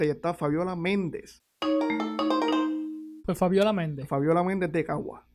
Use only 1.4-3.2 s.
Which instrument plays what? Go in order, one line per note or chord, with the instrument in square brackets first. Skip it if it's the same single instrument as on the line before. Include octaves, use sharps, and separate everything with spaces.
[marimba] D#4 [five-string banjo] C#5
[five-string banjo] A#4
[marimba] A3
[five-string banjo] A4
[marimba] D#4 [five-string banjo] C#5
[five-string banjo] C5
A#4
[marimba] D#4 [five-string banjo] C5